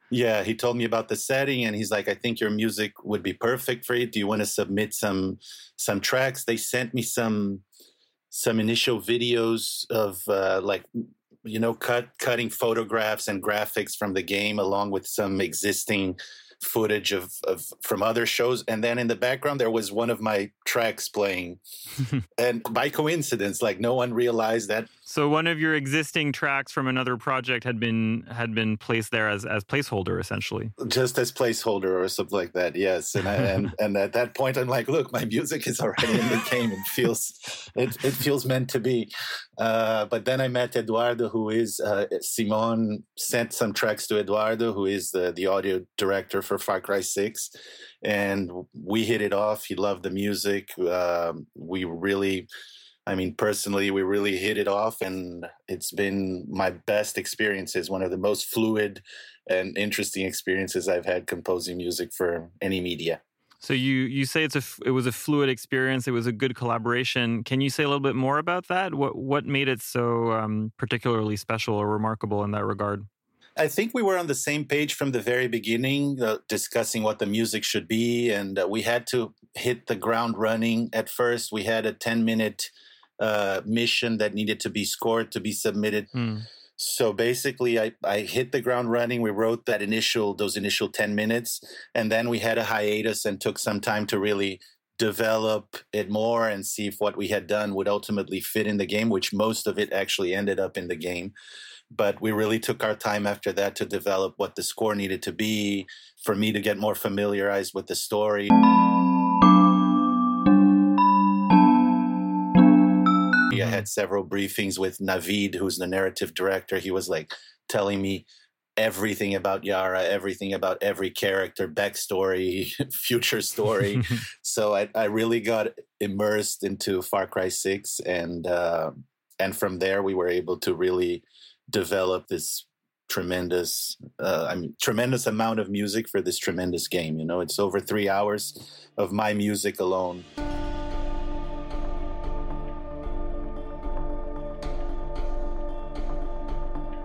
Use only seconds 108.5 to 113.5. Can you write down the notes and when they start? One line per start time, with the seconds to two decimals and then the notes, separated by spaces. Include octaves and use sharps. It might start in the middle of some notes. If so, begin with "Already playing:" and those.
Already playing: F#3 A3 C4 A5
108.63 B5
109.42 F#3 B3 D4 D6
110.46 G3 D4
110.98 B5
111.50 F#3 B3 D4 A5
112.55 F#3 B3 D4
113.06 E6
113.33 F#6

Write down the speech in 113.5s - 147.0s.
Mhm. I had several briefings with Navid, who's the narrative director. He was like telling me everything about Yara, everything about every character, backstory, future story. so I, I really got immersed into Far Cry Six, and uh, and from there we were able to really develop this tremendous, uh, I mean, tremendous amount of music for this tremendous game. You know, it's over three hours of my music alone.